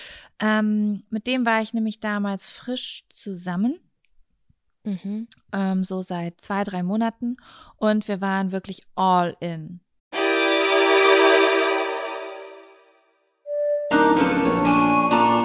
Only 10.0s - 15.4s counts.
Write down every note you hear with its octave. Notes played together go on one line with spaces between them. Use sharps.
E4 G4 A#4 D5 D6 D#6
D5
D1 D4 D#4 A#4 A#5 D6
F3 C#4 A4 B4
A#1 C#5 C#6
D4 G#5
A#2 D4 A4 A#5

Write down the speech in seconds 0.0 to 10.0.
Ähm, mit dem war ich nämlich damals frisch zusammen. Mhm. Ähm, so seit zwei, drei Monaten. Und wir waren wirklich all in.